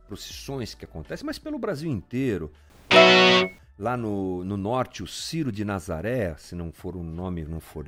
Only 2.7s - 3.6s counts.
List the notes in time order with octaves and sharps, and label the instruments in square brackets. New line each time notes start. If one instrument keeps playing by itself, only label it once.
[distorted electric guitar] B2 F#4 [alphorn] F#3 [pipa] D#4 B4 E5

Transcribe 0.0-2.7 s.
procissões que acontecem, mas pelo Brasil inteiro.